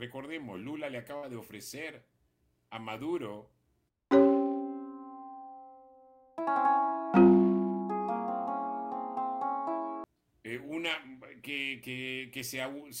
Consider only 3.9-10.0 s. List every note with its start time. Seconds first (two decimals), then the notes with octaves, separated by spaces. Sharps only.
4.11 C4 C#4 G4 C#5
6.38 E4
6.47 C#4
6.56 C4
6.65 C#4
7.14 G3 C4 F4
7.89 G#4
8.08 A#3
8.28 C4
8.47 C#4
8.92 C4
9.17 C4
9.41 C#4
9.67 E4